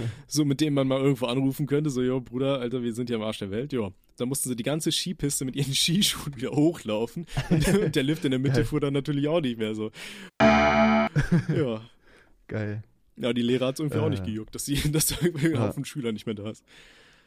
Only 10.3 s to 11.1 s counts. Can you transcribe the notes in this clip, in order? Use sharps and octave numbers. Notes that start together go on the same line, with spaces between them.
D2